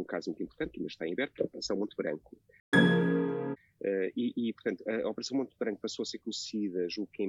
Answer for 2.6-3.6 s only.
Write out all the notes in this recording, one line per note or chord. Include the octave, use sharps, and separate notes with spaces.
C#3 F3 A#3 G#6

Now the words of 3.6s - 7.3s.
Uh, e, e, portanto, a Operação Monte Branco passou a ser conhecida, julgo que em